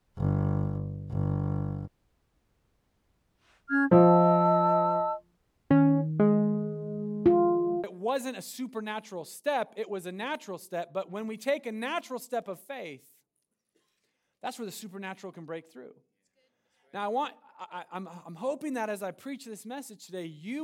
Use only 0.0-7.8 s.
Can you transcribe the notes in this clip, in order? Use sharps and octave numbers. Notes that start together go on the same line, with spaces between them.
G1
G1
C#4 F6 G#6
F3 D#5 A5 E6
D#3 C#4
G#3
F4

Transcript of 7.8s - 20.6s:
it wasn't a supernatural step it was a natural step but when we take a natural step of faith that's where the supernatural can break through. Now i want I, I'm, I'm hoping that as i preach this message today you